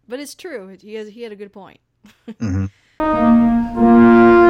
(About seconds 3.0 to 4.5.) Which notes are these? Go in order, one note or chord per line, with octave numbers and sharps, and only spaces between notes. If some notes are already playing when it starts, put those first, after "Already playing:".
Already playing: D#4
A#3
A#3 F4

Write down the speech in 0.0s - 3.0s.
But it's true. He has he had a good point. mm-hmm.